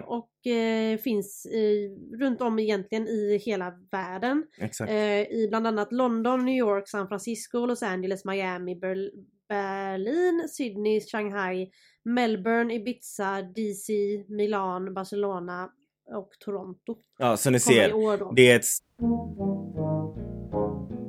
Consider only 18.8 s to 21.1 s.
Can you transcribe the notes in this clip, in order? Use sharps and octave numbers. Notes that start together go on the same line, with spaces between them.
E2 D#3 G#3 A#3
G2 E3 G3 A#3
G#2 D#3 E3 G#3 C#4
A#1 A#2 G#3
E2 G#2 C#3 G3
A#2 G#3 B3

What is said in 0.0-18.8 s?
och eh, finns eh, runt om egentligen i hela världen. Eh, I bland annat London, New York, San Francisco, Los Angeles, Miami, Ber- Berlin, Sydney, Shanghai, Melbourne, Ibiza, DC, Milan, Barcelona och Toronto. Ja, så ni i ser. Det är, ett